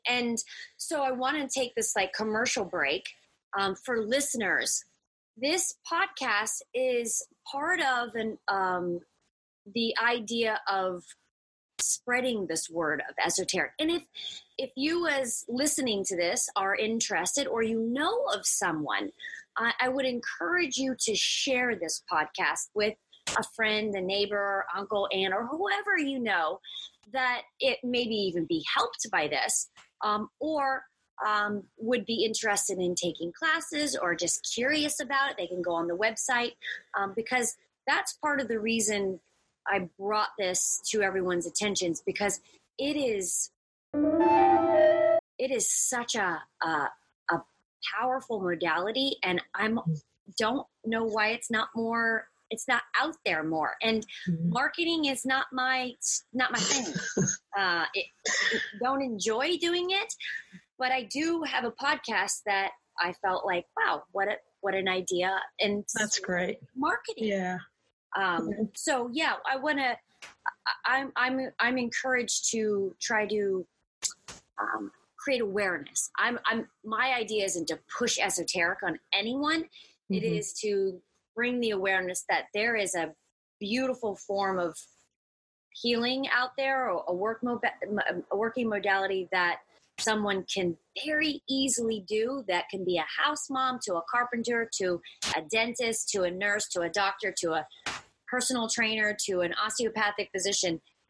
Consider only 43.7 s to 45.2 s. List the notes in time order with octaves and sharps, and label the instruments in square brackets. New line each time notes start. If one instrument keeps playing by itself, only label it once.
[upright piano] D4
D#4
E4
[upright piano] F4 [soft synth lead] A5
[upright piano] F4 [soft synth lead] G5
[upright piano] E4
[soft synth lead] E5
D#5
E5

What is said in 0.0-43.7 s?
And so I want to take this like commercial break um, for listeners. This podcast is part of an um, the idea of spreading this word of esoteric. And if if you as listening to this are interested or you know of someone, I, I would encourage you to share this podcast with a friend, a neighbor, uncle, aunt, or whoever you know that it maybe even be helped by this, um, or um, would be interested in taking classes or just curious about it, they can go on the website um, because that's part of the reason I brought this to everyone's attentions because it is